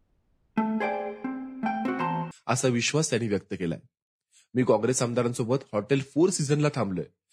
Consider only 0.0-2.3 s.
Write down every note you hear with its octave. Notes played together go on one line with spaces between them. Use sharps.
A3
G#4 C5 D5 G5
C4
A3 G5
C4 F#4
E2 C5 A5 A#5 C6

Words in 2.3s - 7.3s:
असा विश्वास त्यांनी व्यक्त केलाय. मी काँग्रेस आमदारांसोबत हॉटेल फोर सीझनला थांबलोय.